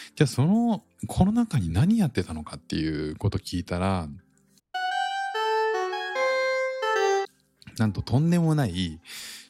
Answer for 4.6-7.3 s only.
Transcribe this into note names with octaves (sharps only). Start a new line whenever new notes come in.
F#5
G5
A4
F#4
G#5
C5
A4
G4